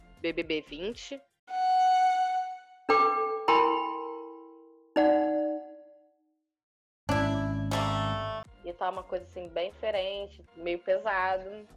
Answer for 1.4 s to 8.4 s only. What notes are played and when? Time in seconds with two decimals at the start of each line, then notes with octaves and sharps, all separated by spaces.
1.51 F#5
2.89 D4 A4 B4 G5 D6
3.48 E4 A#4 G5 G#5 B5 C6
4.96 D#4 D5 F#5
7.09 G#1 C#4 D4 E4
7.71 G3 A3 A#3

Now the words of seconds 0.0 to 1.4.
BBB 20